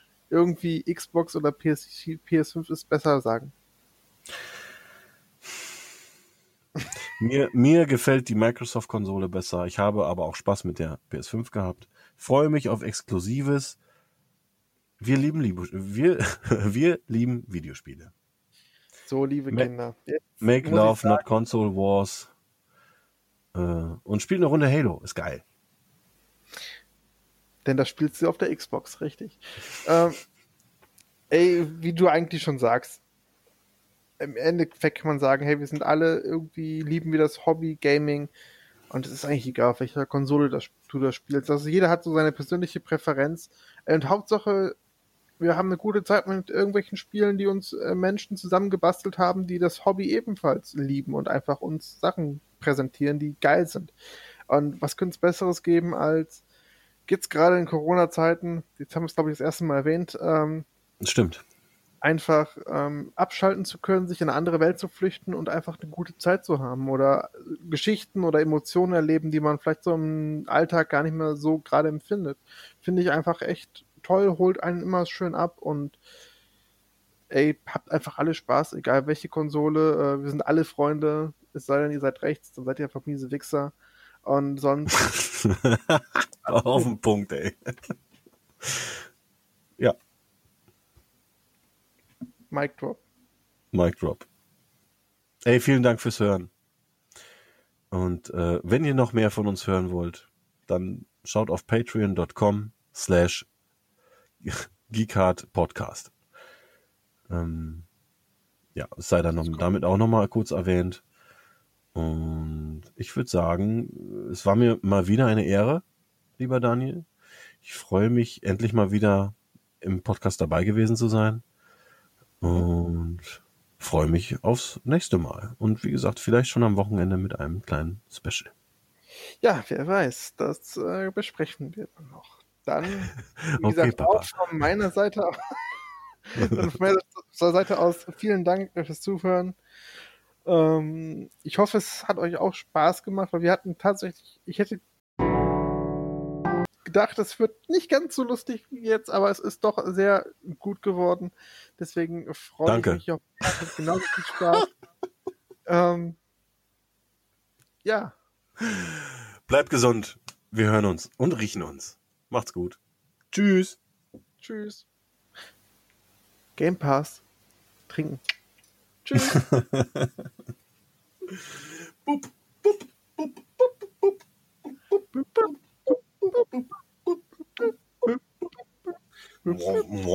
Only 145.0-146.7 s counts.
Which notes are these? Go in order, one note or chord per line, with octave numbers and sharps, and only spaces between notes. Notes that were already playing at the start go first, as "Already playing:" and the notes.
A#1 D3 E3 F#3
F3 G4